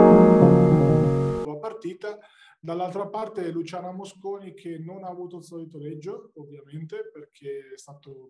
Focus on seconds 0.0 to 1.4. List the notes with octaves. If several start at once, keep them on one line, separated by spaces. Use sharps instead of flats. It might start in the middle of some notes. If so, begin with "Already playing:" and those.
Already playing: F#3 A#3 D#4 G#4
F3 G#3
C#3 F3
D#3
C#3
B2 D#3
C#3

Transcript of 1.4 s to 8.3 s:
la partita. Dall'altra parte Luciana Mosconi che non ha avuto il solito leggio, ovviamente, perché è stato